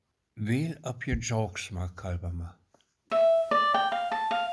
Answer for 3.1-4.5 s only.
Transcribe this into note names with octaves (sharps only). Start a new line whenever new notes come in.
E5
D5
G5
F5
A5
F5